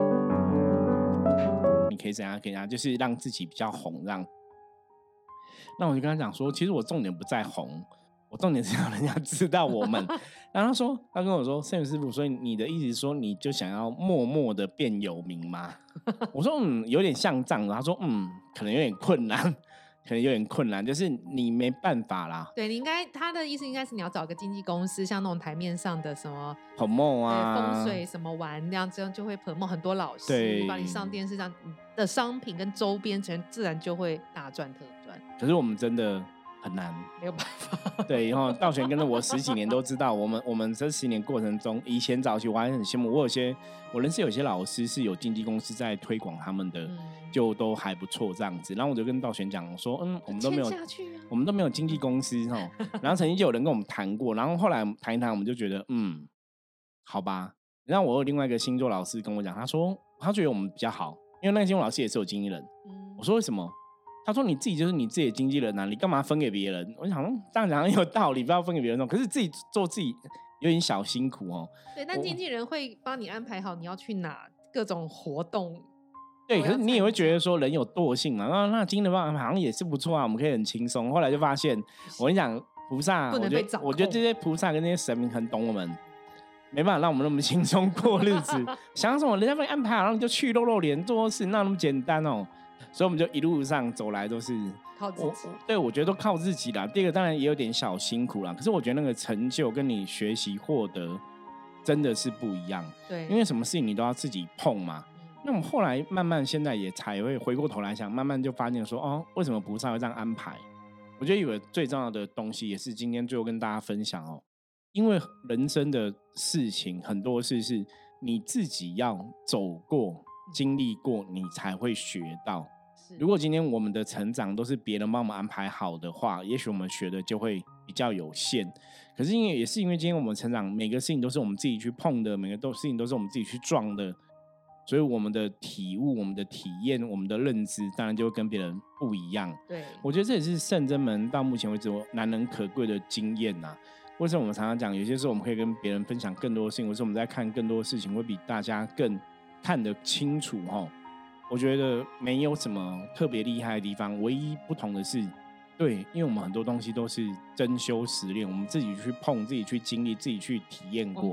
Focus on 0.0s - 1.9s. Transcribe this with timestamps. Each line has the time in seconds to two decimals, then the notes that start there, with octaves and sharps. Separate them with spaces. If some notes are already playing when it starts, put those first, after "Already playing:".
Already playing: D3 G3 C#5
0.11 B3
0.30 F#2
0.49 D3
0.69 G3
0.87 B3
1.06 F#2
1.26 C#3 E5
1.45 G3
1.64 E2 C#5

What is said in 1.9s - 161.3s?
你可以怎样？可以啊，就是让自己比较红，让。那我就跟他讲说，其实我重点不在红，我重点是要人家知道我们。然后他说，他跟我说，摄影师傅，所以你的意思是说，你就想要默默的变有名吗？我说，嗯，有点像这样。他说，嗯，可能有点困难。可能有点困难，就是你没办法啦。对你应该，他的意思应该是你要找个经纪公司，像那种台面上的什么捧梦啊、风水什么玩那样，这样就会捧梦很多老师，把你上电视上的商品跟周边全自然就会大赚特赚。可是我们真的。很难，没有办法。对，然后道玄跟着我十几年都知道，我们我们这十年过程中，以前早期我还很羡慕，我有些我认识有些老师是有经纪公司在推广他们的，就都还不错这样子。然后我就跟道玄讲说，嗯，我们都没有，我们都没有经纪公司哈。然后曾经就有人跟我们谈过，然后后来谈一谈，我们就觉得，嗯，好吧。然后我有另外一个星座老师跟我讲，他说他觉得我们比较好，因为那个星座老师也是有经纪人。我说为什么？他说：“你自己就是你自己的经纪人啊，你干嘛分给别人？”我想，当然有道理，不要分给别人。可是自己做自己有点小辛苦哦。对，但经纪人会帮你安排好你要去哪各种活动。对，可是你也会觉得说人有惰性嘛？那那经纪人好像也是不错啊，我们可以很轻松。后来就发现，我跟你讲，菩萨，我觉得我觉得这些菩萨跟那些神明很懂我们，没办法让我们那么轻松过日子。想什么？人家帮你安排好，然后你就去露露脸做事，那那么简单哦。所以我们就一路上走来都是靠自己，对我觉得都靠自己啦。第二个当然也有点小辛苦啦，可是我觉得那个成就跟你学习获得真的是不一样。对，因为什么事情你都要自己碰嘛。那我们后来慢慢现在也才会回过头来想，慢慢就发现说哦，为什么菩萨会这样安排？我觉得有个最重要的东西，也是今天最后跟大家分享哦。因为人生的事情很多事是你自己要走过、经历过，你才会学到。如果今天我们的成长都是别人帮我们安排好的话，也许我们学的就会比较有限。可是因为也是因为今天我们成长，每个事情都是我们自己去碰的，每个都事情都是我们自己去撞的，所以我们的体悟、我们的体验、我们的认知，当然就会跟别人不一样。对，我觉得这也是圣真门到目前为止难能可贵的经验呐。为什么我们常常讲，有些时候我们可以跟别人分享更多的事情，或是我们在看更多的事情，会比大家更看得清楚哈。我觉得没有什么特别厉害的地方，唯一不同的是，对，因为我们很多东西都是真修实练，我们自己去碰，自己去经历，自己去体验过。